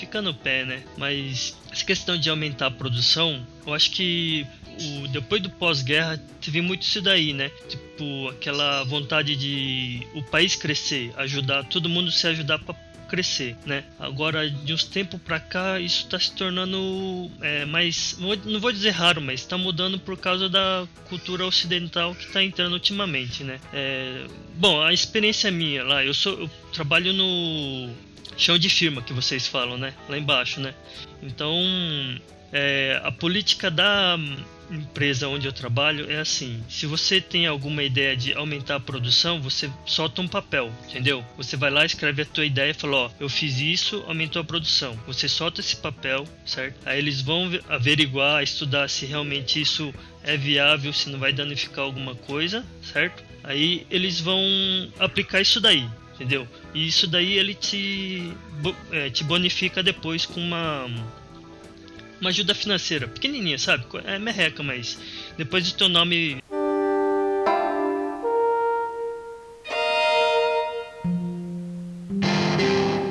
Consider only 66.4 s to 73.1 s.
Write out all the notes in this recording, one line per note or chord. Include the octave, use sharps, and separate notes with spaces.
D4 G4
E4 F4 G5
A#4
A#4 D#5 F5
F3
G3
D#3 F4 A4
F#3 C4 G4